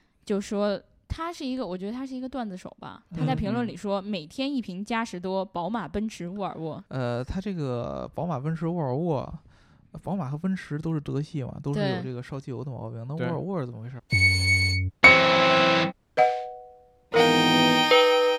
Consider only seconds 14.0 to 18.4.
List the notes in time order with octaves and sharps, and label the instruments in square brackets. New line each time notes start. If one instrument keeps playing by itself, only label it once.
[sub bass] F#2 [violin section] C#7
[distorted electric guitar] F#2 E3 [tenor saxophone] C4 [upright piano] C#7
[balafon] B4 D#5 F#5
[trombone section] G#1 E3 B3 [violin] D#4 G5 [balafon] A#4 F5
[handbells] B4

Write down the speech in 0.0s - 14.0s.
就说。他是一个，我觉得他是一个段子手吧。他在评论里说，每天一瓶嘉实多，宝马、奔驰、沃尔沃。呃，他这个宝马、奔驰、沃尔沃，宝马和奔驰都是德系嘛，都是有这个烧机油的毛病。那沃尔沃是怎么回事？